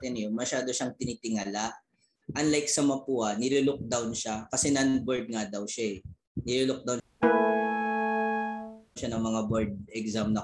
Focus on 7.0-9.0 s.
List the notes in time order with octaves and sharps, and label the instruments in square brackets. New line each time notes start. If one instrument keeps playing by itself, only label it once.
[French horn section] A3 [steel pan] A#3 E4 B4 [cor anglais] G#5